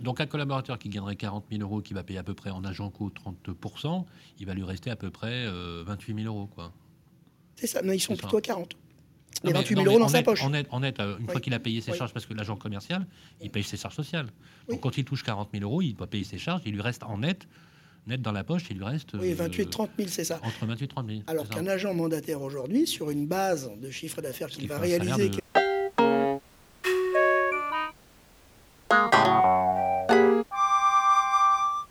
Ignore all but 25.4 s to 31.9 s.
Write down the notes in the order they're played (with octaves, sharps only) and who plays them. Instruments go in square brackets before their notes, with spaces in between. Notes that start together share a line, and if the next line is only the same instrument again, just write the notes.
[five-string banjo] G4 F5
[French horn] C#3 [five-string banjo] A#3
[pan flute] F#4
[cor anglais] C#5 [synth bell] D#5
[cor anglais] D4 [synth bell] D7
[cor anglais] D#4 [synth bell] B5
[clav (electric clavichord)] G#3 [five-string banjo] A#3
[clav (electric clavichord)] A2 C#3 [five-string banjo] G#3 B3 G4 [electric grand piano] C7
[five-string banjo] F#3 [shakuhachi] F#5
[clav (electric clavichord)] F#2
[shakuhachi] G5
[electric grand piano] A#3 G#4 [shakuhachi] G4 [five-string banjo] F#5 A5 B5
[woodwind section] G5 C6 D6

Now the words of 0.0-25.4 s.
Donc un collaborateur qui gagnerait 40 000 euros, qui va payer à peu près en agent co 30%, il va lui rester à peu près 28 euh, 000 euros. quoi. C'est ça, mais ils sont plutôt à 40. Les 28 000 euros dans sa poche. En net, en net une fois qu'il a payé ses charges, parce que l'agent commercial, il paye ses charges sociales. Donc quand il touche 40 000 euros, il doit payer ses charges, il lui reste en net net dans la poche, il lui reste. Oui, 28 30 000, c'est ça. Entre 28 et 30 000. Alors qu'un agent mandataire aujourd'hui, sur une base de chiffre d'affaires qu'il va réaliser qui